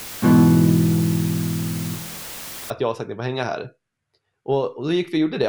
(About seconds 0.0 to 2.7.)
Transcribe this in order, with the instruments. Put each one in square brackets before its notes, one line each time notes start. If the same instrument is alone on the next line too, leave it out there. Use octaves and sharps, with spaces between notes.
[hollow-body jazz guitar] G#2 B2 E3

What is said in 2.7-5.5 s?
att jag har sagt att ni får hänga här. Och, och då gick vi och gjorde det.